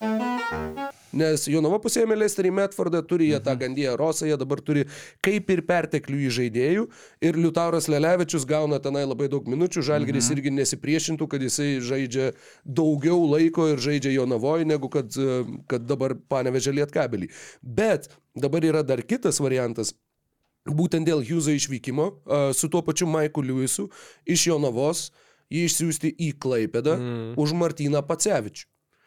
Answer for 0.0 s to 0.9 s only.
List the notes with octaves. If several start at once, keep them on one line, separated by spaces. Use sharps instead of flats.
A3
B3
A#4
D#2
C#4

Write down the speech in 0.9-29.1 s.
nes Jonava pusėmė Lesterį Metfordą, turi jie tą Gandiją Rosą, jie dabar turi kaip ir perteklių į žaidėjų ir Liutauras Lelevičius gauna tenai labai daug minučių, Žalgeris irgi nesipriešintų, kad jisai žaidžia daugiau laiko ir žaidžia Jonavoje, negu kad, e, kad dabar panevežė Lietkabelį. Bet dabar yra dar kitas variantas, būtent dėl Hugheso išvykimo a, su tuo pačiu Maiku Lewisu iš Jonavos jį išsiųsti į Klaipedą mm. už Martyną Pacevičių.